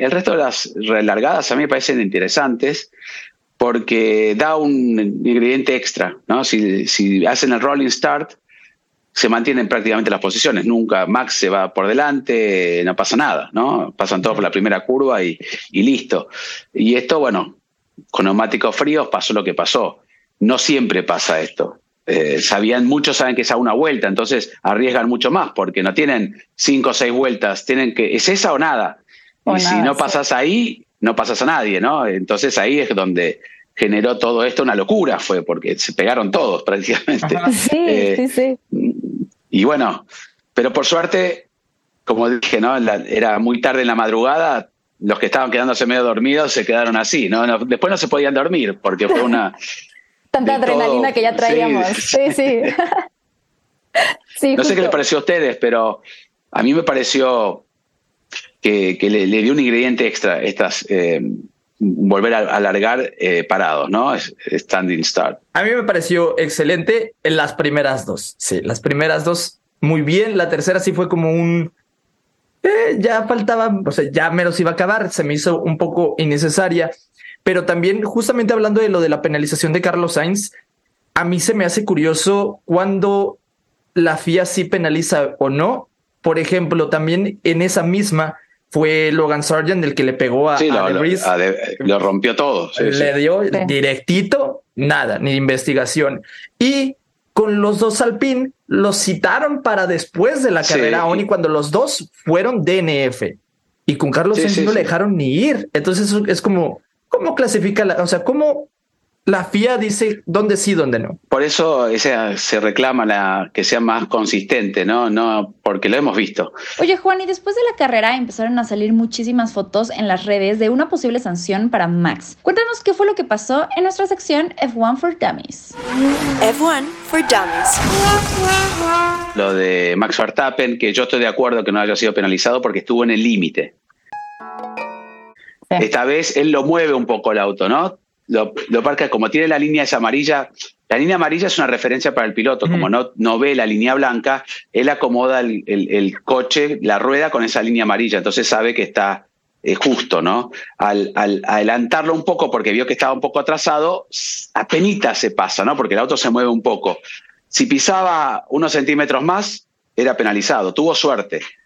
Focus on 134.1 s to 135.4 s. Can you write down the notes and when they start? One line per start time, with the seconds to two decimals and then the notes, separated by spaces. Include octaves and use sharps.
134.12 G#5
134.40 A3 E4 F#4
134.59 E3 F#5
134.77 F3 F#3 D5 A#5 D7 D#7